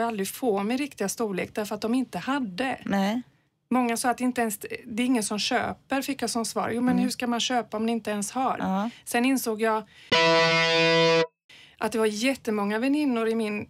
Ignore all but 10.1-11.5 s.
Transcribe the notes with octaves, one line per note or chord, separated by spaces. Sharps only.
B4 E5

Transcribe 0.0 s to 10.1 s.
aldrig får min riktiga storlek därför att de inte hade. Nej. Många sa att inte ens, det är ingen som köper, fick jag som svar. Jo, men hur ska man köpa om ni inte ens har? Mm. Ja. Sen insåg jag